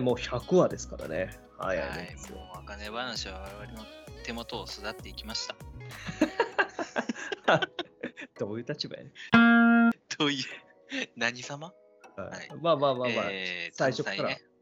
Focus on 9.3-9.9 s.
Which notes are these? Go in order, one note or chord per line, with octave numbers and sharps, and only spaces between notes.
A#3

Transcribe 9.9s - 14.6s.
という、何様？はいはいまあまあまあまあ、えー最初から、ね